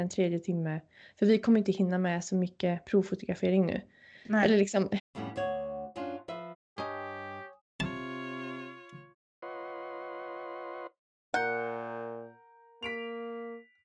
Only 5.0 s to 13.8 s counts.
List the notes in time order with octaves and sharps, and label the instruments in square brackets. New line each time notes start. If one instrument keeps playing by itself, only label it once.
[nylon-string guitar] F2 A2 G3 B3 C#4
D2 F#4 C#5
F#2 F#3 C#4 D4 F4
F3 B4 E5
[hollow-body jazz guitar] G2 D#5 [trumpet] G4 [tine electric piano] C#5 [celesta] G#5 D#6
[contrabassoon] C3 [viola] F4 C#5 [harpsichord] A5
[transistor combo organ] F4 B4 C#5 D#5 F#5 C6
[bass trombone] A#2 [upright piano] A#4 A#5 G6 [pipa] F#5
[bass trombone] A#3 [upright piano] B6 D7 F7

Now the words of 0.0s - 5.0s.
en tredje timme. För vi kommer inte hinna med så mycket provfotografering nu. Nej. Eller liksom,